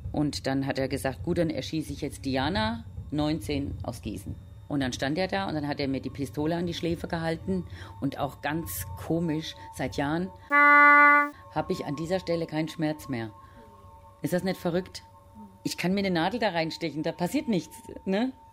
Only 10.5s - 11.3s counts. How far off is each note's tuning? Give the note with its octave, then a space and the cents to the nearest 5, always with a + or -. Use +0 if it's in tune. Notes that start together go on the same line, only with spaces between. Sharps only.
D4 -20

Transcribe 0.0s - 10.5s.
Und dann hat er gesagt, gut, dann erschieße ich jetzt Diana, 19 aus Gießen. Und dann stand er da und dann hat er mir die Pistole an die Schläfe gehalten und auch ganz komisch, seit Jahren